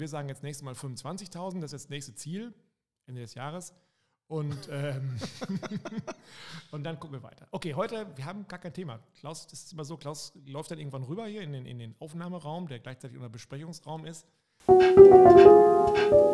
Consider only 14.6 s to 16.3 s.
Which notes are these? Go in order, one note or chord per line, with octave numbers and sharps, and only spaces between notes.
F#4
G4
F#4
F4
G4
G#4
D5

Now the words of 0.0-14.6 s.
Wir sagen jetzt nächstes Mal 25.000, das ist das nächste Ziel, Ende des Jahres. Und, ähm, und dann gucken wir weiter. Okay, heute, wir haben gar kein Thema. Klaus, das ist immer so, Klaus läuft dann irgendwann rüber hier in den, in den Aufnahmeraum, der gleichzeitig unser Besprechungsraum ist